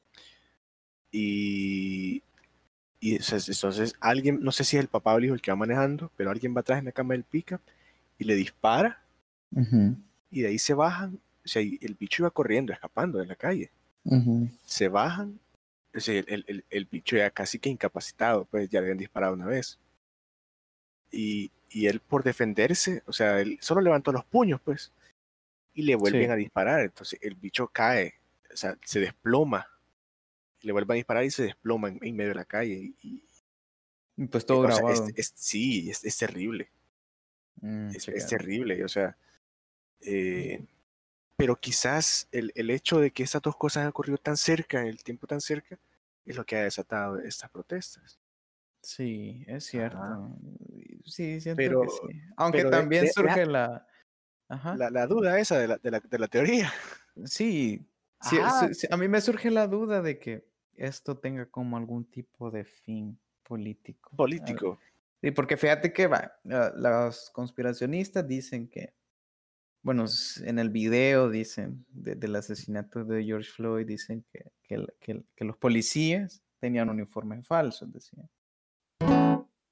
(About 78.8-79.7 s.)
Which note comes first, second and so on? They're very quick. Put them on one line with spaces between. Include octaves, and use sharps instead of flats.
E3 A3 C#4 B3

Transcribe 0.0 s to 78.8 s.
Y, y entonces alguien, no sé si es el papá o el hijo el que va manejando, pero alguien va atrás en la cama del pickup y le dispara. Y de ahí se bajan. O sea, el bicho iba corriendo, escapando de la calle. Se bajan. O sea, el, el, el, bicho ya casi que incapacitado, pues ya le habían disparado una vez. Y, y él por defenderse, o sea, él solo levantó los puños, pues, y le vuelven a disparar. Entonces el bicho cae, o sea, se desploma. Le vuelven a disparar y se desploma en, medio de la calle. Y, pues todo grabado. sí, es, es terrible. Mm, es, terrible, o sea. Eh, pero quizás el, el, hecho de que estas dos cosas han ocurrido tan cerca, en el tiempo tan cerca, es lo que ha desatado estas protestas. Sí, es cierto. Sí, siento pero, que sí. Aunque también surge la, la, duda esa de la, de la, de la teoría. Sí, sí, a mí me surge la duda de que esto tenga como algún tipo de fin político. Político. Sí, porque fíjate que va, los conspiracionistas dicen que, bueno, en el video dicen del asesinato de George Floyd, dicen que, que, que, los policías tenían uniformes falsos, decían.